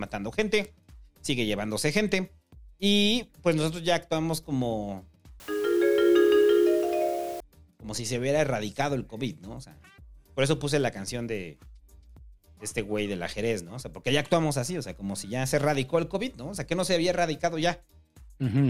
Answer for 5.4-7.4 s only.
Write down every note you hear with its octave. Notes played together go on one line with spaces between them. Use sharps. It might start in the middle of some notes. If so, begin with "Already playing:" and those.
D#4 G#4
F4 A#4
G#4 C#5
F4 A#4
D#4 G#4
D#4 G#4
F4 A#4
A#4 D#5
F5
D#5
C#5 F5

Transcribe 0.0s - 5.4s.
matando gente, sigue llevándose gente. Y pues nosotros ya actuamos como,